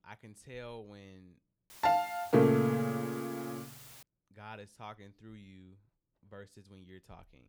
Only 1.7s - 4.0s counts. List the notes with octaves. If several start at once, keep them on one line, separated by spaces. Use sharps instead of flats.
F5 A5
A#2 C#3 A3 A#3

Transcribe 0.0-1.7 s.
I can tell when